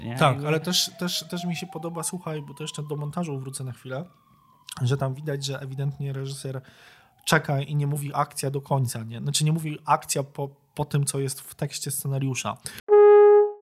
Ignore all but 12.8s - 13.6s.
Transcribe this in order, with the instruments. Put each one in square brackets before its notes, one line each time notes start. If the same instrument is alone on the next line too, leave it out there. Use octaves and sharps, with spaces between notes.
[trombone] G#4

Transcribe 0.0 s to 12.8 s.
Nie? Tak, ale też, też, też mi się podoba, słuchaj, bo to jeszcze do montażu wrócę na chwilę, że tam widać, że ewidentnie reżyser czeka i nie mówi akcja do końca, nie? Znaczy nie mówi akcja po, po tym, co jest w tekście scenariusza,